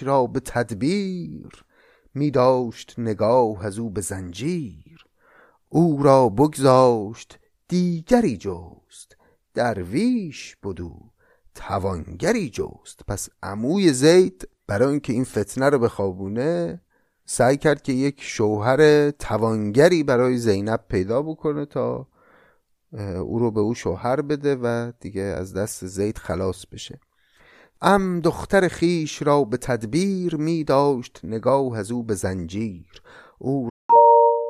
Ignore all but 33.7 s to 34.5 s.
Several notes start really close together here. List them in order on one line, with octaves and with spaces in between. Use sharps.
A#5 A#4 D5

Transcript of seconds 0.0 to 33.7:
را به تدبیر می داشت نگاه از او به زنجیر. او را بگذاشت دیگری جست درویش بدو توانگری جست. پس عموی زید برای اینکه این فتنه رو بخوابونه سعی کرد که یک شوهر توانگری برای زینب پیدا بکنه تا او رو به او شوهر بده و دیگه از دست زید خلاص بشه. ام دختر خیش را به تدبیر می داشت نگاه از او به زنجیر. او